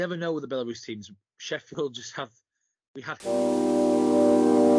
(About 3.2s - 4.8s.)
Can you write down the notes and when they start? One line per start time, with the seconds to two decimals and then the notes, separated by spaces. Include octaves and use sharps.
3.24 A#2 G3 B3 D#4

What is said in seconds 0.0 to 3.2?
never know with the Belarus teams. Sheffield just have we have